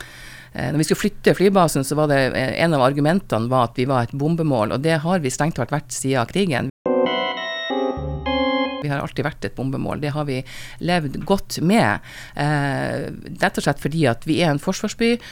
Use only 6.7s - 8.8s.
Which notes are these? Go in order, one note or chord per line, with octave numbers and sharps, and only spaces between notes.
F#3 B3 C4 D4 C5
E5 F#5 B5 C6
E5 A#6
C4 C#4 G4 G#4
D2
C4 C#4 G#5 C6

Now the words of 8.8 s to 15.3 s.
Vi har alltid vært et bombemål. Det har vi levd godt med. Eh, rett og slett fordi at vi er en forsvarsby.